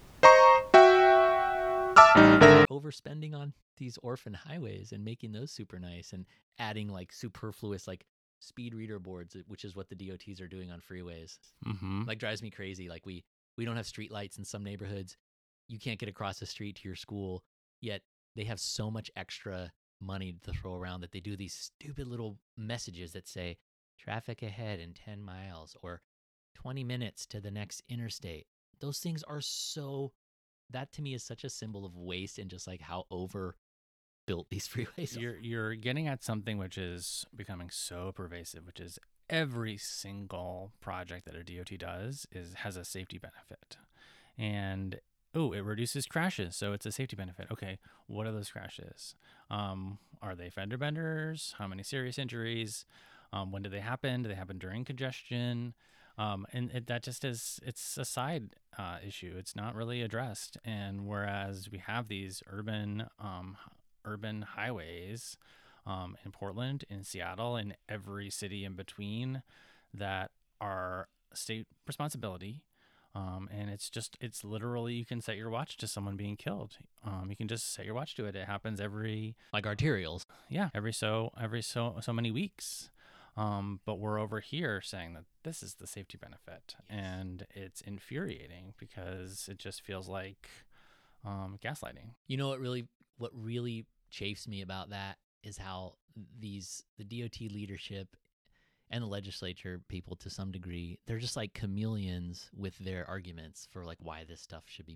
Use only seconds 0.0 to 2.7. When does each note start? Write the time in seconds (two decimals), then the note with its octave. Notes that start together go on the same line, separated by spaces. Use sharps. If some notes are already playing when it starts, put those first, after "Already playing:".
0.23 C5 D#5 A#5 C#6
0.74 F#4 E5 G5
1.96 E5 A5 D6 E6 F6
2.15 A1 G3 D#4
2.40 G#1 D3 A#4 E5 A#6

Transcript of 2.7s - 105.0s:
overspending on these orphan highways and making those super nice and adding like superfluous like speed reader boards which is what the dots are doing on freeways. Mm-hmm. like drives me crazy. Like we we don't have street lights in some neighborhoods you can't get across the street to your school, yet they have so much extra money to throw around that they do these stupid little messages that say traffic ahead in 10 miles or 20 minutes to the next interstate. Those things are so that to me is such a symbol of waste and just like how over built these freeways you're, You're getting at something which is becoming so pervasive, which is every single project that a DOT does is has a safety benefit. And oh, it reduces crashes, so it's a safety benefit. Okay, what are those crashes? Um, are they fender benders? How many serious injuries? Um, when do they happen? Do they happen during congestion? Um, and it, that just is it's a side uh, issue. It's not really addressed. And whereas we have these urban um, urban highways um, in Portland, in Seattle, in every city in between that are state responsibility um, and it's just, it's literally, you can set your watch to someone being killed. Um, you can just set your watch to it. It happens every, like arterials. Yeah. Every so, every so, so many weeks. Um, but we're over here saying that this is the safety benefit. Yes. And it's infuriating because it just feels like um, gaslighting. You know what really, what really chafes me about that is how these, the DOT leadership and the legislature people to some degree they're just like chameleons with their arguments for like why this stuff should be